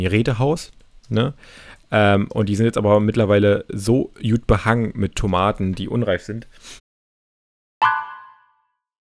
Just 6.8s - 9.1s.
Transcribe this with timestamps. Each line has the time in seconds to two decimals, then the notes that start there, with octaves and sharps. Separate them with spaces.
7.82 A5 B5 C6 D6 F#6 G#6